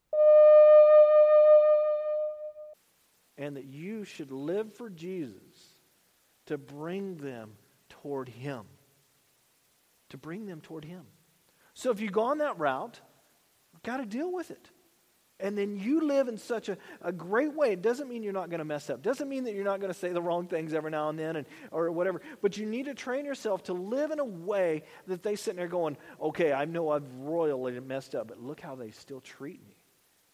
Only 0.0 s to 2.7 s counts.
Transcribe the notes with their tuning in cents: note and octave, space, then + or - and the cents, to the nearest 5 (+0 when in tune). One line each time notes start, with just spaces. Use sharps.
D#5 -45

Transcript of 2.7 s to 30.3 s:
and that you should live for Jesus to bring them toward Him. To bring them toward Him. So if you've gone that route, you've got to deal with it. And then you live in such a, a great way. It doesn't mean you're not going to mess up. Doesn't mean that you're not going to say the wrong things every now and then and, or whatever. But you need to train yourself to live in a way that they sit there going, okay, I know I've royally messed up, but look how they still treat me.